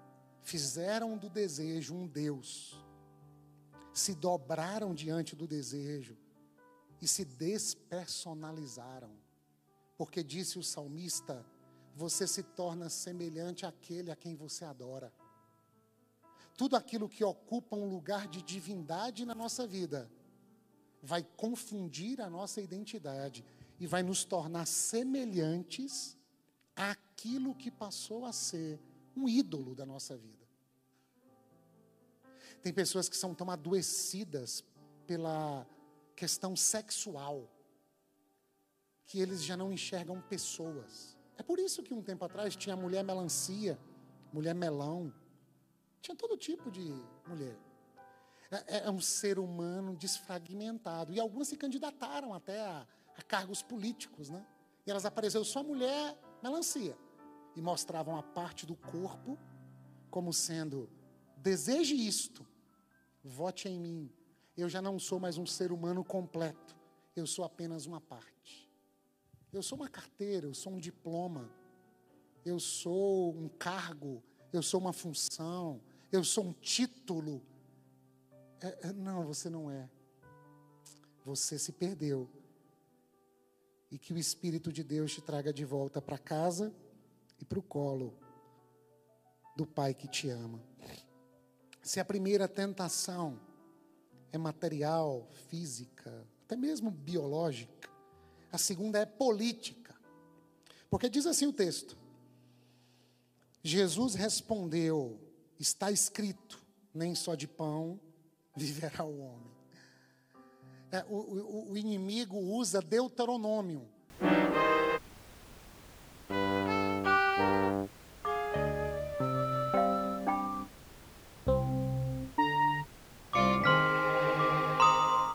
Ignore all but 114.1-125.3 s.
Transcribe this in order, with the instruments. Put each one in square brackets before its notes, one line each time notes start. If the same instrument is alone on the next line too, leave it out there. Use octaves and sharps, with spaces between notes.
[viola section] E3 F#3 G3 D4 D#4
D#3 E3 C5 D#5
[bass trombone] G2 [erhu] B4
[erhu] A4
[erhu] G4 [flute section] D6 F#6
[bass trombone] G2 [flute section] A#4
[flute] G#4 [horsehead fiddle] F5 [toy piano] D6
[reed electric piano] D2 D#5 [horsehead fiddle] D5
[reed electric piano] C3 [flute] E6
[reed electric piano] G3 C4 [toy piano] F5 G5
[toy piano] D4 G5 B5 [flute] D6
[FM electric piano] C2 C4
[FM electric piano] D3 [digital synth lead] A#5
[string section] C2 F4 D5 [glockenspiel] D6 C#7
[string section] D#3 C4 G#4 [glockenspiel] C6 F6 B6
[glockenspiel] D6
[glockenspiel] A#5 [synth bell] C6 D#6